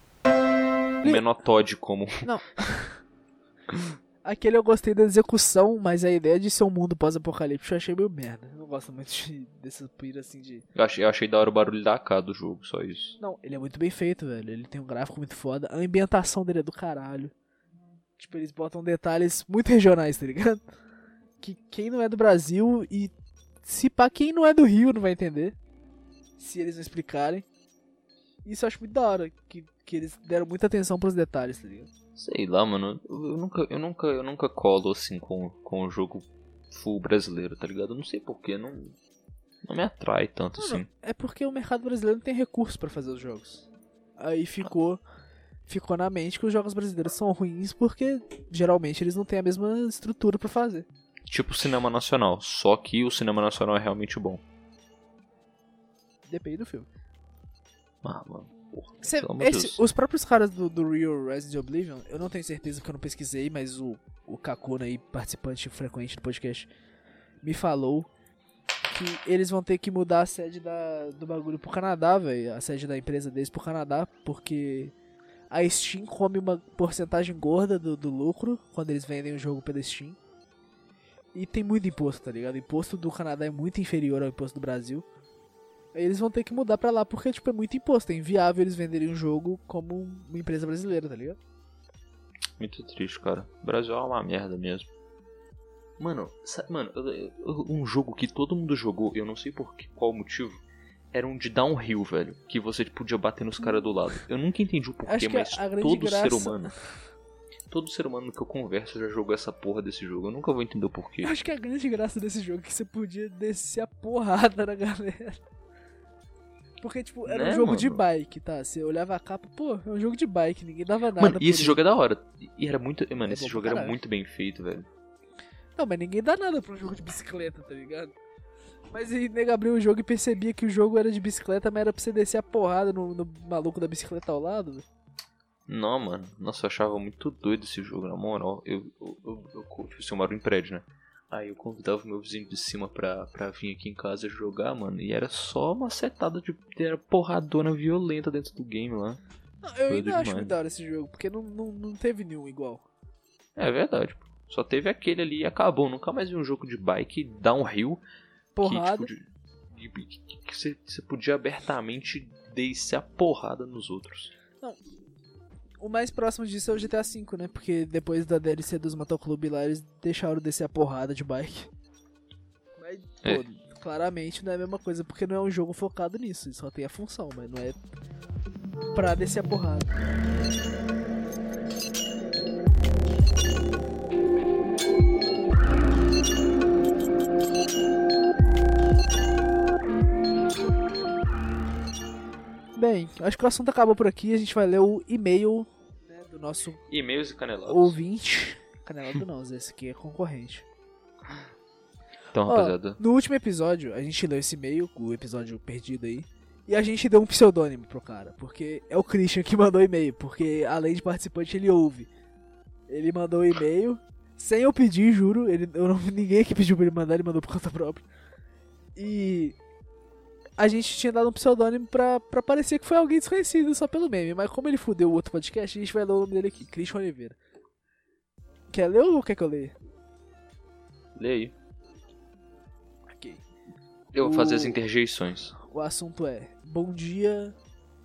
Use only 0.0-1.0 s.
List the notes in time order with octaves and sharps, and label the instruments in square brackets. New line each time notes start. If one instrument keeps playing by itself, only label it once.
[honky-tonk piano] C4 C5 E5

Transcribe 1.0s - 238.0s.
tem um menor Todd como. Não. Aquele eu gostei da execução, mas a ideia de ser um mundo pós-apocalíptico eu achei meio merda. Eu não gosto muito de, dessa pira assim de. Eu achei, eu achei da hora o barulho da AK do jogo, só isso. Não, ele é muito bem feito, velho. Ele tem um gráfico muito foda. A ambientação dele é do caralho. Tipo, eles botam detalhes muito regionais, tá ligado? que quem não é do Brasil e se pá, quem não é do Rio não vai entender. Se eles não explicarem. Isso eu acho muito da hora, que, que eles deram muita atenção pros detalhes, tá ligado? Sei lá, mano. Eu nunca, eu nunca, eu nunca colo assim com, com o jogo full brasileiro, tá ligado? Eu não sei porquê, não, não me atrai tanto Mano, assim. É porque o mercado brasileiro não tem recurso para fazer os jogos. Aí ficou ficou na mente que os jogos brasileiros são ruins porque geralmente eles não têm a mesma estrutura para fazer tipo cinema nacional, só que o cinema nacional é realmente bom. Depende do filme. Ah, mano. Porra, Cê, esse, os próprios caras do, do Real Resident Oblivion, eu não tenho certeza porque eu não pesquisei, mas o, o Kakuna aí, participante frequente do podcast, me falou que eles vão ter que mudar a sede da, do bagulho pro Canadá, velho. A sede da empresa deles pro Canadá, porque a Steam come uma porcentagem gorda do, do lucro quando eles vendem o jogo pela Steam. E tem muito imposto, tá ligado? O imposto do Canadá é muito inferior ao imposto do Brasil. Eles vão ter que mudar pra lá porque, tipo, é muito imposto. É inviável eles venderem um jogo como uma empresa brasileira, tá ligado? Muito triste, cara. O Brasil é uma merda mesmo. Mano, sabe, mano, um jogo que todo mundo jogou, eu não sei por que, qual motivo, era um de downhill, velho. Que você podia bater nos caras do lado. Eu nunca entendi o porquê, mas todo graça... ser humano. Todo ser humano que eu converso já jogou essa porra desse jogo. Eu nunca vou entender o porquê. Acho que a grande graça desse jogo é que você podia descer a porrada na galera. Porque, tipo, era né, um jogo mano? de bike, tá? Você olhava a capa, pô, é um jogo de bike, ninguém dava nada. Mano, e esse ele. jogo é da hora. E era muito. Mano, é esse jogo era muito bem feito, velho. Não, mas ninguém dá nada pra um jogo de bicicleta, tá ligado? Mas aí nego abriu o jogo e percebia que o jogo era de bicicleta, mas era pra você descer a porrada no, no maluco da bicicleta ao lado, velho. Não, mano. Nossa, eu achava muito doido esse jogo, na moral. Eu, eu, eu, eu tipo assim, eu moro em prédio, né? Aí eu convidava o meu vizinho de cima pra, pra vir aqui em casa jogar, mano. E era só uma setada de. Era porradona violenta dentro do game lá. Não, eu ainda acho muito da hora esse jogo, porque não, não, não teve nenhum igual. É verdade. Só teve aquele ali e acabou. Nunca mais vi um jogo de bike downhill. Porrada. Que, tipo, de, que você, você podia abertamente descer a porrada nos outros. Não, o mais próximo disso é o GTA V, né? Porque depois da DLC dos Motoclube lá, eles deixaram descer a porrada de bike. Mas, é. pô, claramente não é a mesma coisa, porque não é um jogo focado nisso. Só tem a função, mas não é pra descer a porrada. Bem, acho que o assunto acabou por aqui. A gente vai ler o e-mail do nosso E-mails e canelados. ouvinte. Canelado não, esse aqui é concorrente. Então, Ó, rapaziada. no último episódio, a gente leu esse e-mail, o episódio perdido aí. E a gente deu um pseudônimo pro cara, porque é o Christian que mandou o e-mail, porque além de participante ele ouve. Ele mandou o e-mail, sem eu pedir, juro, ele, eu não, ninguém aqui pediu pra ele mandar, ele mandou por conta própria. E a gente tinha dado um pseudônimo pra, pra parecer que foi alguém desconhecido só pelo meme, mas como ele fudeu o outro podcast, a gente vai ler o nome dele aqui, Christian Oliveira. Quer ler ou quer que eu leia? Lê aí. Ok. Eu vou fazer O- as interjeições. O assunto é bom dia.